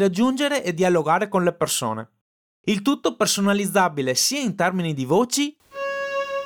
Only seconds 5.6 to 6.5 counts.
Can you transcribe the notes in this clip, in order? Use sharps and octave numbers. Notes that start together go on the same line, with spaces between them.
C#5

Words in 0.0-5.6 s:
raggiungere e dialogare con le persone. Il tutto personalizzabile sia in termini di voci